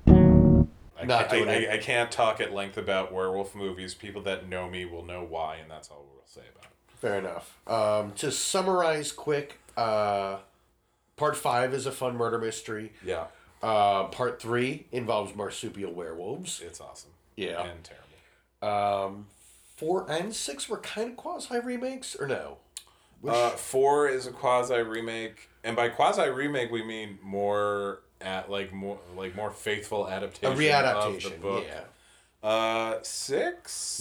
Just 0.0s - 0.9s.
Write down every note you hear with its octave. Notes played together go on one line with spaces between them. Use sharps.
D1 D#2 F#3